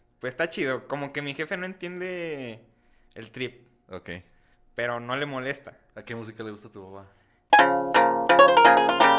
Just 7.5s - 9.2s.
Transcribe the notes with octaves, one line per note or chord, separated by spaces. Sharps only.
G#5
C#3 F3
C#3 F3 A#3
C#3 F3
C#5
C5
A#4
C#3 F3 A#3 G#4
G#4
F4
C#3 G3 A#3 G4